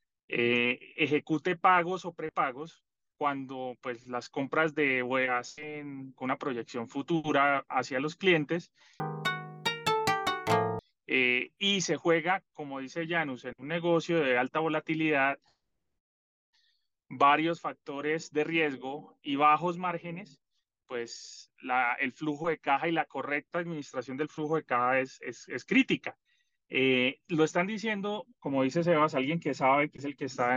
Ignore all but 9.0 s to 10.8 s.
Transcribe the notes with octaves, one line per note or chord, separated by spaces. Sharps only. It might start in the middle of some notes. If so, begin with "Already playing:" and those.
Already playing: D#3 G#3 B3 G4 G5
F#4 F#5
A#4 A#5
A4 A5
G4 G5
F#4 F#5
A2 F3 A#3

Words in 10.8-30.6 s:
y se juega, como dice Janus, en un negocio de alta volatilidad varios factores de riesgo y bajos márgenes, pues la, el flujo de caja y la correcta administración del flujo de caja es, es, es crítica. Eh, lo están diciendo, como dice Sebas, alguien que sabe que es el que está